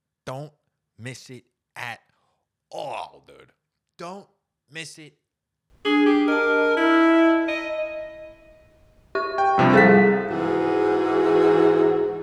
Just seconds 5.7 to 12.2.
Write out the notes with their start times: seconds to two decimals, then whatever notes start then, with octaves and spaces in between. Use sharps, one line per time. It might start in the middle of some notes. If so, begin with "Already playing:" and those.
5.85 D4 G#4
6.06 G4
6.28 A#4 D#5 A5
6.77 E4
7.48 D#5
9.15 G4 C#6
9.38 G5
9.58 G2 C3 F3
9.73 G3 G#4 A4 A6 B6
10.31 G#2 E3 F#4 G#4